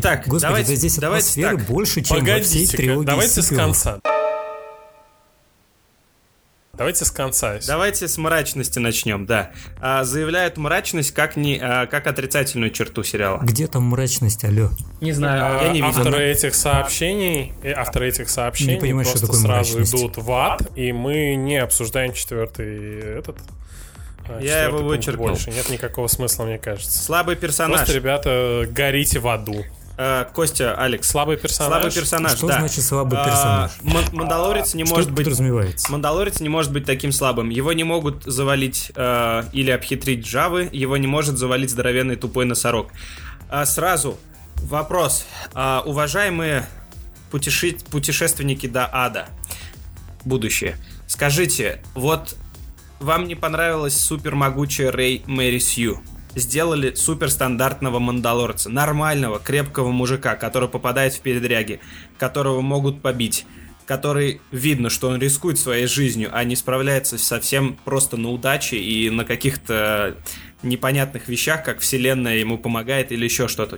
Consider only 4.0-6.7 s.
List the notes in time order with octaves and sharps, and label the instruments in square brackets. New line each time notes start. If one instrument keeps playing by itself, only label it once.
[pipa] A4 D5 D#5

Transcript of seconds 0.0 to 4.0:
Итак, Господи, давайте, да здесь давайте атмосферы так. больше, чем во всей трилогии Давайте с конца.